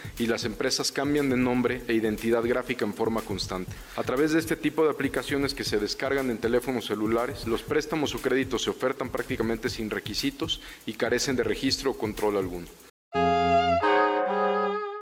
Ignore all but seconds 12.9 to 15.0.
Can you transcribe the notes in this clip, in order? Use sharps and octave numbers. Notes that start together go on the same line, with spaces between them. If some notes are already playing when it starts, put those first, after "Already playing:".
F2 G#4 F5
D#4 G#4 C5 C#5 F#5
G3 G#4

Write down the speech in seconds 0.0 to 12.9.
y las empresas cambian de nombre e identidad gráfica en forma constante. A través de este tipo de aplicaciones que se descargan en teléfonos celulares, los préstamos o créditos se ofertan prácticamente sin requisitos y carecen de registro o control alguno